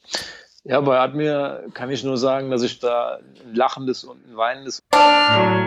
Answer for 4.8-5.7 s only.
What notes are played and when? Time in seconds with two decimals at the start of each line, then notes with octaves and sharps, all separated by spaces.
4.93 D4 D5 F6
5.31 A2 F#3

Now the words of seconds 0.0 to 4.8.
Ja, bei Admir kann ich nur sagen, dass ich da ein lachendes und ein weinendes